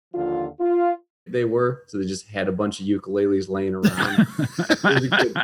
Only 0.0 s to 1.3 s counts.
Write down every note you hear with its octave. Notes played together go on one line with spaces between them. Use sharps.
D#2 D3 F3 F4
F4